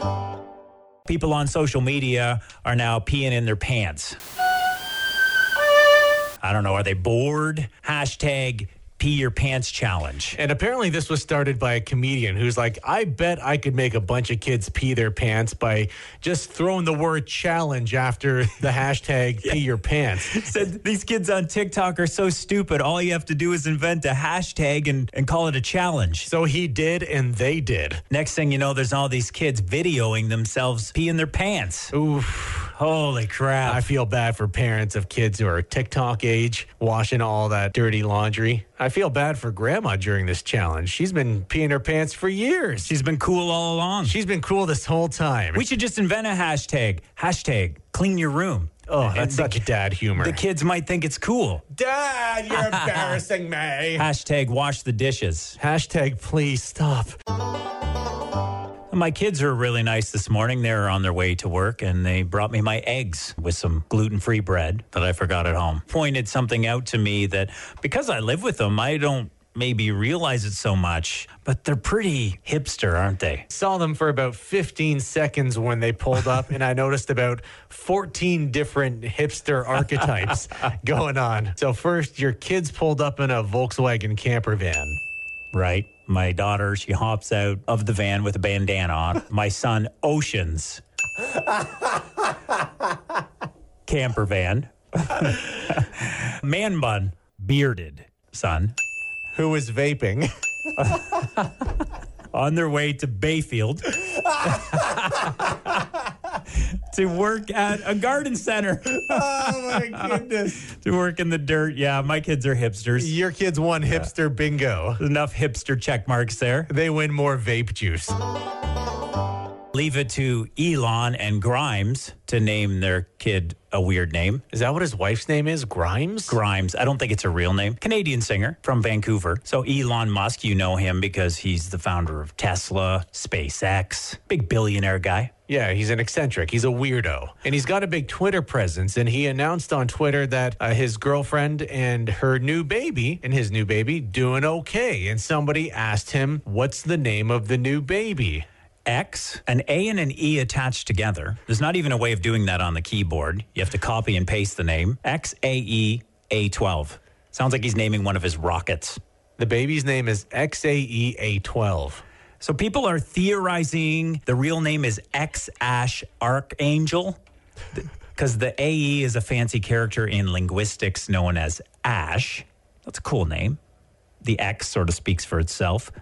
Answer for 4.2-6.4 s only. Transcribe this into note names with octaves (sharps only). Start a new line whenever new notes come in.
F#5
G6
D5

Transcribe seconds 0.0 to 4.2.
People on social media are now peeing in their pants.